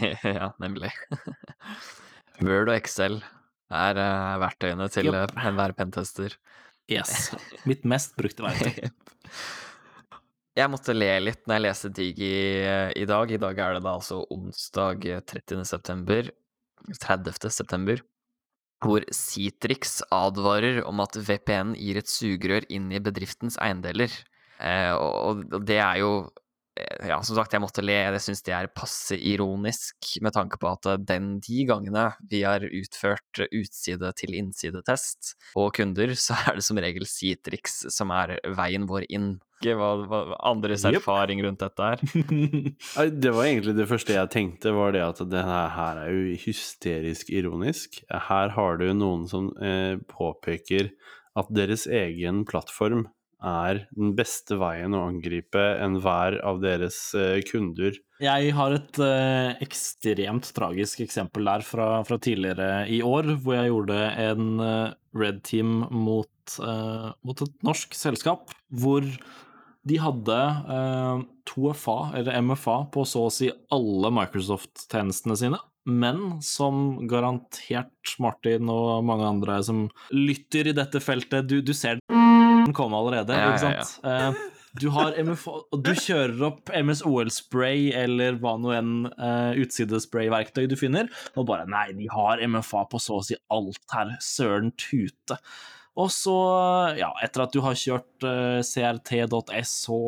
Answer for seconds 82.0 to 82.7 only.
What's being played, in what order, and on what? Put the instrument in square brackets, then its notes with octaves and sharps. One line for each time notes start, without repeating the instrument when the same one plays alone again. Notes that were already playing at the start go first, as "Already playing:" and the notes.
[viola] A#3